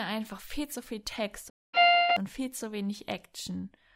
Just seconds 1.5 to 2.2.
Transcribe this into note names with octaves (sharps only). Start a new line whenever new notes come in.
F5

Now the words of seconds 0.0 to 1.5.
einfach viel zu viel Text